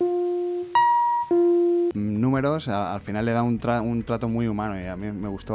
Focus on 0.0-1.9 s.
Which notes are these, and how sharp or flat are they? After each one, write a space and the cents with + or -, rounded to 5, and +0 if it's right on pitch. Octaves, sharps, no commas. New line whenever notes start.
F4 +20
A#5 +40
F4 -10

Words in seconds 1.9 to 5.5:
números, al final le da un, un, trato muy humano y a mí me gustó